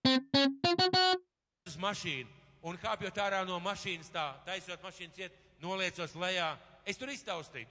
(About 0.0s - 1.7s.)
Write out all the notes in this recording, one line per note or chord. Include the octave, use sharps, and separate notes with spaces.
C4
C#4
F4
F#4
F#4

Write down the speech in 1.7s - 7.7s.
uz mašīnu un kāpjot ārā no mašīnas tā, taisot mašīnas iet, noliecos lejā. Es tur iztaustīju,